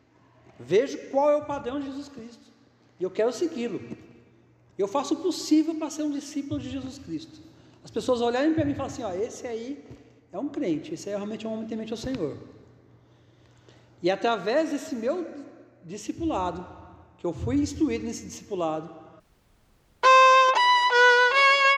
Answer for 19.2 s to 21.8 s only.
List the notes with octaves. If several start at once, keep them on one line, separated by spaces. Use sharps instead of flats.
C5
B5
B4
C#5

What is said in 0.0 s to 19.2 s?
vejo qual é o padrão de Jesus Cristo, e eu quero segui-lo. Eu faço o possível para ser um discípulo de Jesus Cristo. As pessoas olharem para mim e falam assim: ó, esse aí é um crente, esse é realmente um homem temente ao Senhor. E através desse meu discipulado, que eu fui instruído nesse discipulado,